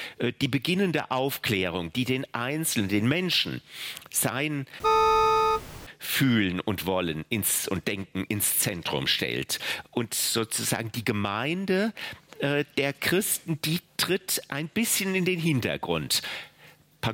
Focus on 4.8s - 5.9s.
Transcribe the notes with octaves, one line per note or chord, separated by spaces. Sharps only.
A4 D#6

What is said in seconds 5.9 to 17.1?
Fühlen und Wollen ins, und Denken ins Zentrum stellt. Und sozusagen die Gemeinde äh, der Christen, die tritt ein bisschen in den Hintergrund. Paul